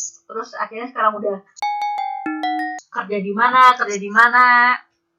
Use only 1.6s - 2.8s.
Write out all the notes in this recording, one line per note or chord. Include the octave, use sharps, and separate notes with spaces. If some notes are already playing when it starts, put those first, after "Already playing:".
G#5
G#5
G5
D#4
F#5
A#6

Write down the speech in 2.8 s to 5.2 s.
kerja di mana kerja di mana